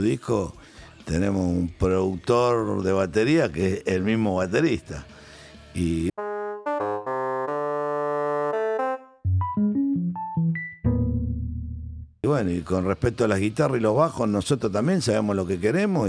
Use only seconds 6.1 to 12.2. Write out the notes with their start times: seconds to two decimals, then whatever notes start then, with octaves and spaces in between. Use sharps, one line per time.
6.18 G#3
6.66 D4
6.80 G#2
7.06 C3
7.48 D3
8.53 A3
8.79 C4
9.25 F#2
9.41 B5
9.57 G#3
9.75 C#4
9.96 F3
10.16 A5
10.37 E3
10.55 B6
10.84 D#1 A2 A#3 B3